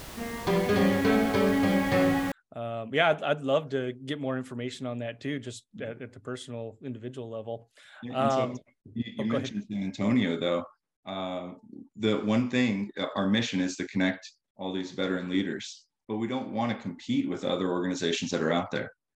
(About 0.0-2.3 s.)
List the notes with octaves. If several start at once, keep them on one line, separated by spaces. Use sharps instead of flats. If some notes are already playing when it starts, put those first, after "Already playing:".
A#3
F3 G3 B3
G#3
F3 G3 C#4
A3 B3 C#4
G3 A3
F3 G3
E3 F#3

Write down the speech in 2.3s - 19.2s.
um, yeah, I'd, I'd, love to get more information on that too, just at, at the personal individual level. Yeah, um, so you, you oh, mentioned San Antonio, though. Uh, the one thing, uh, our mission is to connect all these veteran leaders, but we don't want to compete with other organizations that are out there.